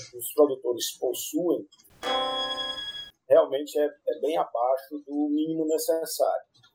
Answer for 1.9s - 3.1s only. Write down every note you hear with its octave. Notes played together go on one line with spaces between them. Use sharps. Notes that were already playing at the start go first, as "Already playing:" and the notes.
B2 D3 C4 G#6